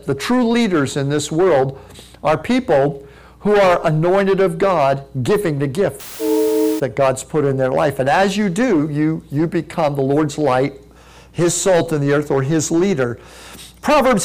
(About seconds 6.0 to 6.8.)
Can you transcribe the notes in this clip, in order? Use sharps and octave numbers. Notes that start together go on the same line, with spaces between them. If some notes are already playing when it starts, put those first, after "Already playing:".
D#4 A4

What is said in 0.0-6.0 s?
the true leaders in this world are people who are anointed of God, giving the gift